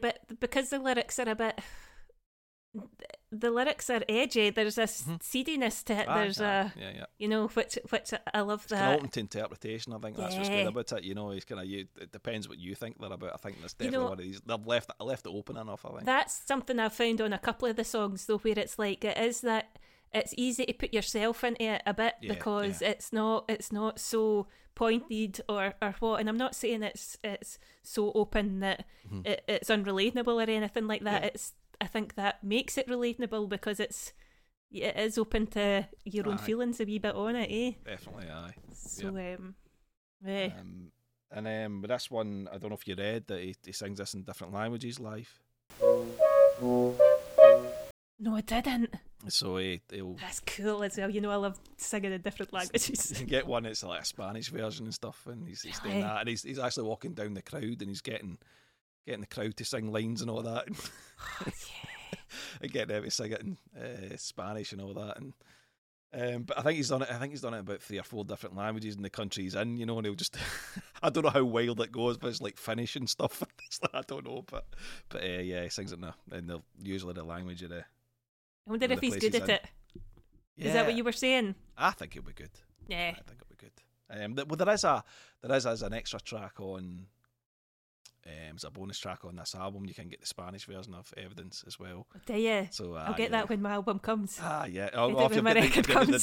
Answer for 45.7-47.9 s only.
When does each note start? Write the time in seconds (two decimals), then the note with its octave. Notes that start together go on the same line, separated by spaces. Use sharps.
45.81 A#2 B4 C#5
46.20 C#5 D#5
46.60 B2
46.99 C5 D5
47.38 B2 C#5 D#5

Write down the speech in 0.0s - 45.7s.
But because the lyrics are a bit, the lyrics are edgy. There's a Mhm. seediness to it. There's aye, a, yeah, yeah. you know, which which I love It's that. open to interpretation. I think that's what's good about it. You know, it's kind of you. It depends what you think they're about. I think that's You definitely know- one of these. They've left I left it open enough. I think. That's something I've found on a couple of the songs though, where it's like it is that it's easy to put yourself into it a bit Yeah, because yeah. it's not it's not so pointed or or what. And I'm not saying it's it's so open that Mhm. it, it's unrelatable or anything like that. Yeah. It's I think that makes it relatable because it's it is open to your own Aye. feelings a wee bit on it, eh? Definitely, aye. So um Yeah. Um, and um, with this one, I don't know if you read that he, he sings this in different languages live.